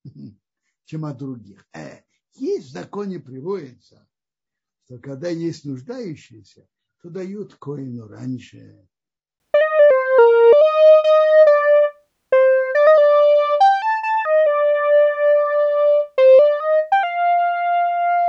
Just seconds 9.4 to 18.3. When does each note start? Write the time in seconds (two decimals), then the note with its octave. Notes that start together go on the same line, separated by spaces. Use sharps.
9.54 D5
9.61 D#5
9.79 D5
9.90 C5
10.18 A#4
10.53 D5
10.61 D#5
11.04 D#5
11.47 D5
12.32 C5
12.75 D5
12.87 D#5
12.98 D5
13.60 G5
13.82 A5
14.03 A5
14.25 D#5
14.46 D5
16.18 C5
16.39 D5
16.60 D#5
16.92 G5
17.03 F5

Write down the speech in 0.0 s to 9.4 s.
чем о других. Э, есть в законе приводится, что когда есть нуждающиеся, то дают коину раньше,